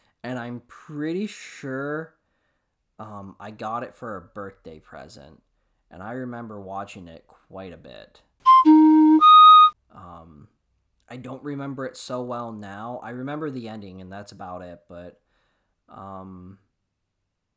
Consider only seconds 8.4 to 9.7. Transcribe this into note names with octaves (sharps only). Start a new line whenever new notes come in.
C6
D#4
D#6